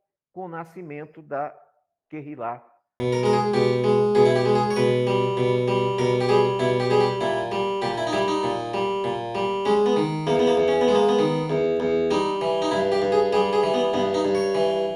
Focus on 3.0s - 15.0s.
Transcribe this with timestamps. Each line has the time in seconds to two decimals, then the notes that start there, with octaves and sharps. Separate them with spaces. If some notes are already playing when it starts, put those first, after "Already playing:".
Already playing: B2
3.13 A#4
3.23 G#3 A#4
3.33 G#4
3.54 B2 G4
3.84 G#3
4.15 B2 G#4
4.25 E4
4.36 G4
4.45 G#3
4.55 G#4
4.71 C#5
4.76 B2 B4
5.07 G3
5.37 B2
5.68 G3
5.99 B2 A#4
6.21 G4
6.29 G3 G#4
6.59 B2 E4
6.80 G4
6.90 G3 G#4
7.00 G4
7.21 A#2 E4
7.52 G3
7.82 A#2 G4
7.98 E4
8.07 D#4
8.13 G3 E4
8.28 D#4
8.43 A#2
8.74 G3
9.04 A#2
9.35 G3
9.65 G#3 C#4
9.86 B3
9.96 D#3
10.27 E2 A#3
10.39 B3
10.47 A#3
10.57 E2
10.68 C#4
10.81 B3
10.88 G#3
10.95 A#3
11.09 B3
11.19 D#3
11.50 E2
11.80 E2
12.11 G3 D#4
12.41 E3
12.62 D#4
12.71 G2 E4
12.92 G4
13.02 G2
13.12 G#4
13.33 G3 G#4
13.53 G#4
13.63 E3
13.74 B3
13.93 G2 B3
14.14 D#4
14.25 G2
14.35 C#5
14.55 E3